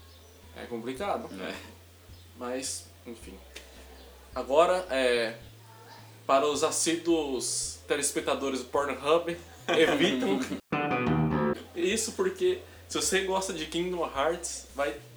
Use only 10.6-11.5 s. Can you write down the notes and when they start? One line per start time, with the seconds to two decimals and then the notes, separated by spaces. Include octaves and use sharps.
10.72 D3
10.91 B2
11.06 D#2
11.30 D2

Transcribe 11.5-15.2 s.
isso porque se você gosta de Kingdom Hearts, vai